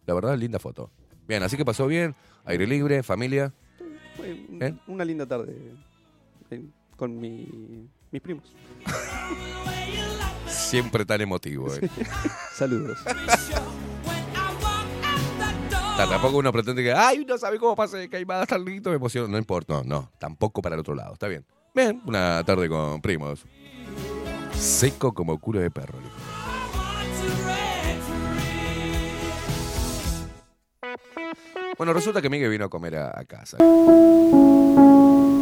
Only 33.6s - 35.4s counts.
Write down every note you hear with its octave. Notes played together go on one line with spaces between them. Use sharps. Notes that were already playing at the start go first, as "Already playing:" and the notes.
Already playing: E4
E4
C#4
C#4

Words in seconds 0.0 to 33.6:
La verdad, linda foto. Bien, así que pasó bien. Aire libre, familia. Fue un- ¿Eh? Una linda tarde eh, con mi- mis primos. Siempre tan emotivo, eh. Saludos. Ta- Tampoco uno pretende que, ay, no sabe cómo pase Caimada tan lindo, me emociona. No importa, no, no, tampoco para el otro lado, está bien. Bien, una tarde con primos. Seco como culo de perro. le dijo. Bueno, resulta que Miguel vino a comer a, a casa.